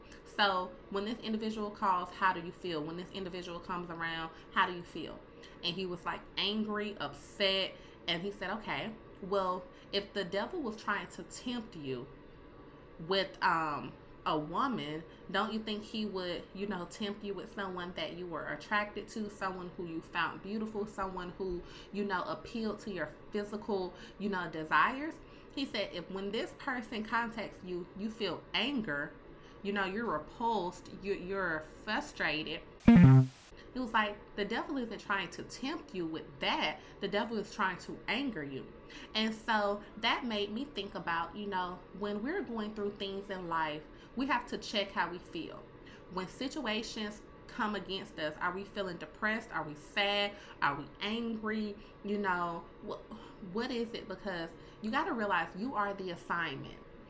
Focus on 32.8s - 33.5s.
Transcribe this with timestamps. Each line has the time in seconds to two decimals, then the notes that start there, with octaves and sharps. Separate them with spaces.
32.88 A#3
32.96 F3
33.03 C3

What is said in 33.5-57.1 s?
He was like the devil isn't trying to tempt you with that. The devil is trying to anger you. And so that made me think about, you know, when we're going through things in life, we have to check how we feel. When situations come against us, are we feeling depressed? Are we sad? Are we angry? You know, what, what is it? Because you got to realize you are the assignment.